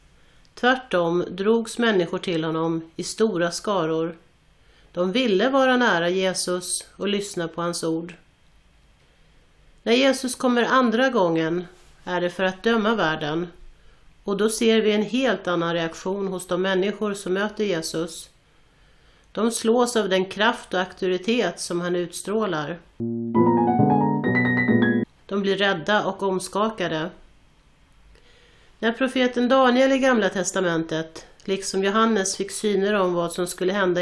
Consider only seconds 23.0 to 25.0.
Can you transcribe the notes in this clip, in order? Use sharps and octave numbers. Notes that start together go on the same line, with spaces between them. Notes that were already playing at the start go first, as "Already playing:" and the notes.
Already playing: A#2
A#2 F3 B3 B5
A#5
G#5
F#5
D3 G#3 B3 F#5
G#5
A#5
B2 F#3 B3 A#6
B6
A#6
B6
A#2 G#3 B3 A#6
G#6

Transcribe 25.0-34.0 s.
De blir rädda och omskakade. När profeten Daniel i Gamla testamentet, liksom Johannes, fick syner om vad som skulle hända